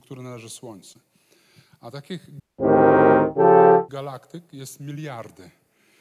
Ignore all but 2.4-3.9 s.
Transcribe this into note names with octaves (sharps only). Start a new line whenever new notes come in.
D2 A2 D#3 C4 G4 A#4
C#3 F3 G4 A4